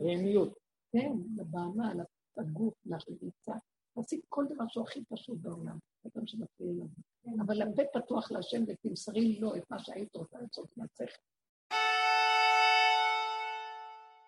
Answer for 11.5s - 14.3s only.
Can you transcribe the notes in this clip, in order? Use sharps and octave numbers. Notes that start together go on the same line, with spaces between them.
A4 F#5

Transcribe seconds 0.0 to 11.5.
בעיניות. כן, לבעמה, לגוף, לריצה. תעשי כל דבר שהוא הכי פשוט בעולם, אדם שמפריע לנו. אבל לפה פתוח להשם ותמסרי לו את מה שהיית רוצה לעשות מעצמך.